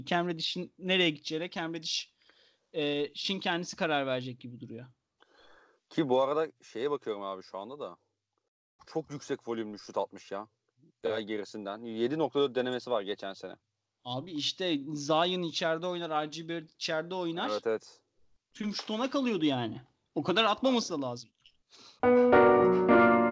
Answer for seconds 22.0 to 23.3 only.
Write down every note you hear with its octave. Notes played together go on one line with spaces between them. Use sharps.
B3
D4 F#4 A#4
F#3
A#3 D4 F4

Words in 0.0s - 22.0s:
Cam Reddish'in nereye gideceğine Cam Reddish'in e, kendisi karar verecek gibi duruyor. Ki bu arada şeye bakıyorum abi şu anda da çok yüksek volümlü şut atmış ya. Evet. gerisinden. 7.4 denemesi var geçen sene. Abi işte Zion içeride oynar, RG Barrett içeride oynar. Evet evet. Tüm şut ona kalıyordu yani. O kadar atmaması lazım.